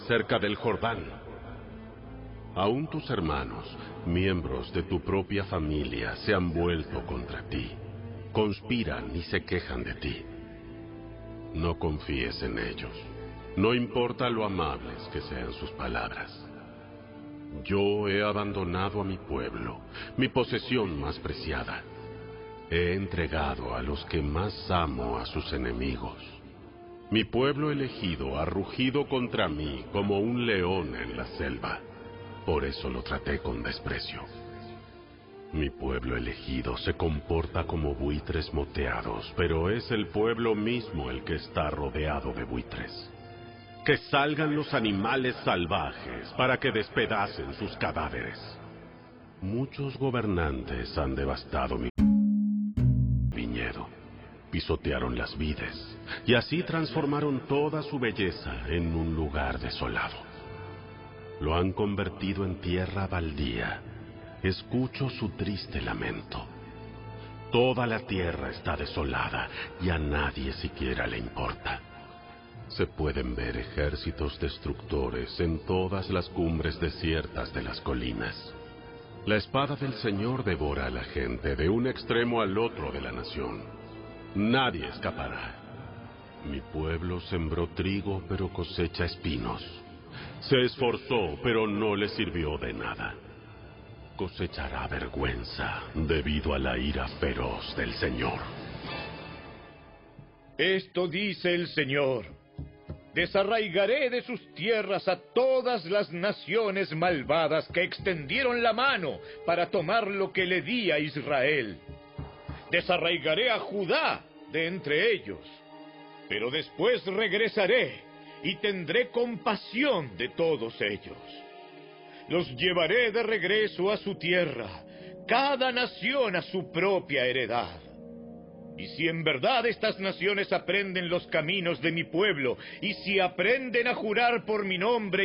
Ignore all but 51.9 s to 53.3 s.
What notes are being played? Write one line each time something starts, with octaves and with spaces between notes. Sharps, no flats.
G#3 C#4
C2 B2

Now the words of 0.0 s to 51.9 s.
cerca del Jordán? Aún tus hermanos, miembros de tu propia familia, se han vuelto contra ti, conspiran y se quejan de ti. No confíes en ellos. No importa lo amables que sean sus palabras. Yo he abandonado a mi pueblo, mi posesión más preciada. He entregado a los que más amo a sus enemigos. Mi pueblo elegido ha rugido contra mí como un león en la selva. Por eso lo traté con desprecio. Mi pueblo elegido se comporta como buitres moteados, pero es el pueblo mismo el que está rodeado de buitres. Que salgan los animales salvajes para que despedacen sus cadáveres. Muchos gobernantes han devastado mi